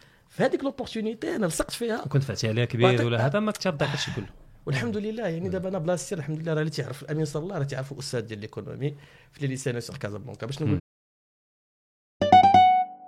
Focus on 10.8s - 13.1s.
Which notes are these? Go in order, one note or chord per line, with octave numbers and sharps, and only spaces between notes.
D5
F#5
G5
F#5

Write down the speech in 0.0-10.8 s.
في هذيك l'opportunité أنا لصقت فيها. كنت فاتي عليها كبير ولا هذا ما كنت هادشي كله. والحمد لله يعني دابا أنا بلاصتي الحمد لله راه اللي تعرف الأمين صلى الله راه تعرف أستاذ ديال l'économie في les lycées sur كازابلانكا. باش نقول.